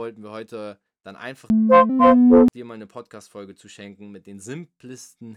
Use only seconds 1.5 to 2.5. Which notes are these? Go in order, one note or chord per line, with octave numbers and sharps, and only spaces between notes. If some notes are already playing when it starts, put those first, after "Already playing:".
Already playing: A3
C5 F5 C6
C4
B3 C5 F5 C6
F4 A4 C5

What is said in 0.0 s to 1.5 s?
wollten wir heute dann einfach